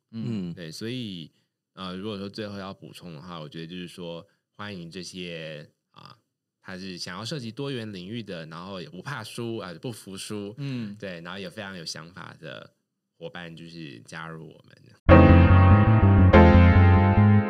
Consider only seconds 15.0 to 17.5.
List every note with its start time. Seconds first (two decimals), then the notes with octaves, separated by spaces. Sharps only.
15.08 F2 C#3 E3 A3 C4 D#4
15.29 F2
15.50 F#2
15.71 G#2
15.87 A2
16.02 G2
16.18 F#2
16.33 E2 G#3 C4 F4 A4
16.54 F2
16.75 F#2
16.96 G2
17.17 G#2